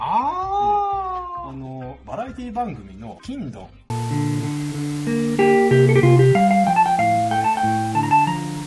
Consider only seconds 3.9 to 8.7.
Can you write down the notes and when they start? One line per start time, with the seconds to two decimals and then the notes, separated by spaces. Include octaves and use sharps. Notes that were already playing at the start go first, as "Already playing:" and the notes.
Already playing: A#2 A4
4.11 D3
4.43 D3
4.74 D3
5.07 A#3
5.39 A#3 G4
5.71 C3 G4
5.89 A4
5.96 G4
6.03 C3 F4
6.19 G4
6.35 G3 F5
6.51 F5
6.67 F3 G5
6.76 A5
6.86 G5
6.98 A2 F5
7.31 A3 G5
7.44 A5
7.57 G5
7.63 A2
7.95 D3 A5
8.03 A#5
8.11 A5
8.27 F3 A#5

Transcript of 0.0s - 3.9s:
ああの、バラエティ番組の、金ドン、